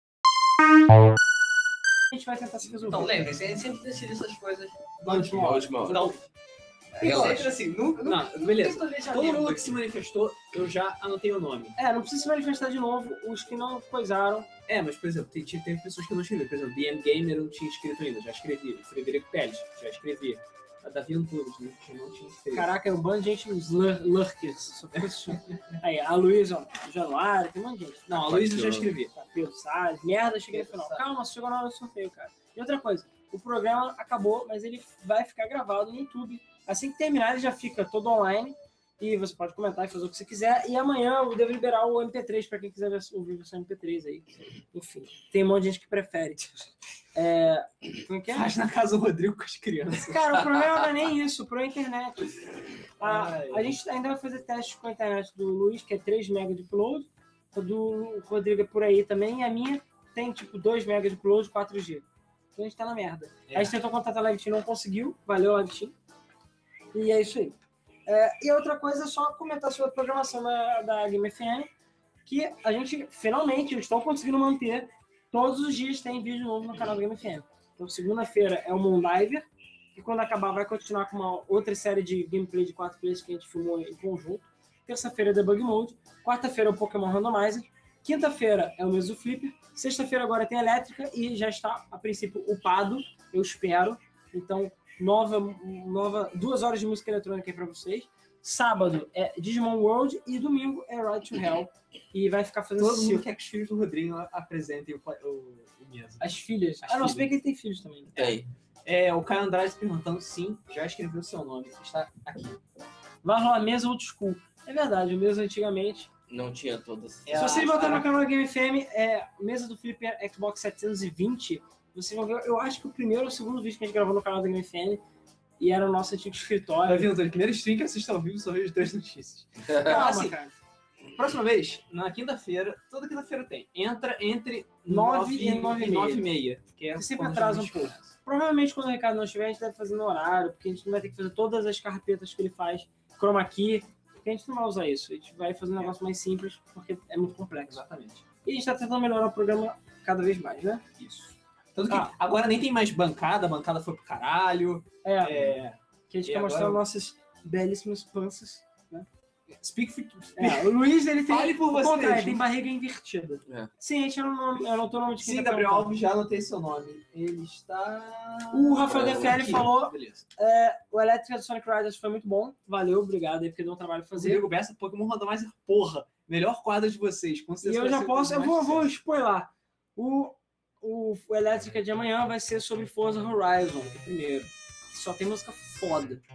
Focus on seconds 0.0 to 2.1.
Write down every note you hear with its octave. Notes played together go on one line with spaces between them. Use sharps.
C6
D#4
A2
F#6
G6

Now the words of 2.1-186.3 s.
gente vai tentar se resolver. Então lembre-se, a gente sempre decide essas coisas. Na última hora. última hora. Então, Relaxa. sempre assim, nunca, Não, nunca beleza. Todo mundo que se manifestou, eu já anotei o nome. É, não precisa se manifestar de novo. Os que não coisaram. É, mas, por exemplo, tem, tinha- teve pessoas que não escreveram. Por exemplo, BM Gamer eu não tinha escrito ainda, já escrevi. Frederico Pérez, já escrevi. A Davi Antunes, né, que não tinha escrito. Caraca, é um bando de gente, os lur- lurkers. Só fica assistindo. Aí, a Luísa, Januário, tem um monte de gente. Não, a Luísa eu já escrevi. Tá, Pedro Salles, merda, cheguei no final. Calma, chegou na hora do sorteio, cara. E outra coisa, o programa acabou, mas ele vai ficar gravado no YouTube. Assim que terminar, ele já fica todo online. E você pode comentar e fazer o que você quiser. E amanhã eu devo liberar o MP3 para quem quiser ouvir versão MP3 aí. Enfim, tem um monte de gente que prefere. É, como é que é? Faz na casa do Rodrigo com as crianças. Cara, o problema não é nem isso, o problema é a internet. A, a gente ainda vai fazer testes com a internet do Luiz, que é 3 MB de upload. A do Rodrigo é por aí também. E a minha tem tipo 2 MB de upload 4G. Então a gente tá na merda. É. A gente tentou contatar a Live Team, não conseguiu. Valeu, Live Team. E é isso aí. É, e outra coisa é só comentar sobre a programação da, da Game FM, que a gente finalmente estou conseguindo manter. Todos os dias tem vídeo novo no canal da Game FM. Então, segunda-feira é o Moondiver, que quando acabar vai continuar com uma outra série de gameplay de quatro players que a gente filmou em conjunto. Terça-feira é Debug Mode. Quarta-feira é o Pokémon Randomizer. Quinta-feira é o Meso Flipper. Sexta-feira agora tem Elétrica e já está, a princípio, upado, eu espero. Então, nova, nova duas horas de música eletrônica aí pra vocês. Sábado é Digimon World e domingo é Ride to Hell. E vai ficar fazendo Todo mundo quer que os filhos do Rodrigo apresentem o, o, o mesmo. As filhas. As ah, não, se bem que ele tem filhos também. Tem. É, o Caio Andrade perguntando sim, já escreveu seu nome, está aqui. Vai rolar mesa old school. É verdade, o mesa antigamente. Não tinha todas. É, Se botarem a- no canal da Game FM, é mesa do Flipper Xbox 720, vocês vão ver, eu acho que o primeiro ou o segundo vídeo que a gente gravou no canal da Game FM e era o nosso antigo Tá escritório. vendo, Antônio? Primeiro stream que assista ao vivo, só vejo três notícias. Calma, assim, cara. Próxima vez, na quinta-feira, toda quinta-feira tem. Entra entre Nove 9 e e nove e 9 e meia. Que é Você sempre atrasa um pouco. Provavelmente quando o Ricardo não estiver, a gente deve fazer no horário, porque a gente não vai ter que fazer todas as carpetas que ele faz, chroma key, porque a gente não vai usar isso. A gente vai fazer um negócio mais simples, porque é muito complexo. Exatamente. E a gente tá tentando melhorar o programa cada vez mais, né? Isso. Tanto que Ah. agora nem tem mais bancada, a bancada foi pro caralho. É, É, que a gente e quer agora- mostrar nossas belíssimas panças. speak for... É, o Luiz, ele tem. Fale por você mesmo. tem barriga invertida. É. Sim, a gente não, não, anotou o nome de quem Sim, tá Gabriel. Alves, já anotei seu nome. Ele está... O Rafael É, DFL falou: Beleza. o Elétrica do Sonic Riders foi muito bom. Valeu, obrigado aí, porque deu um trabalho fazer. Rodrigo Bessa, Pokémon Randomizer, porra. Melhor quadro de vocês. com E certeza eu vai já posso, eu vou, vou spoiler. O, o, o Elétrica de amanhã vai ser sobre Forza Horizon, o primeiro. Só tem música foda.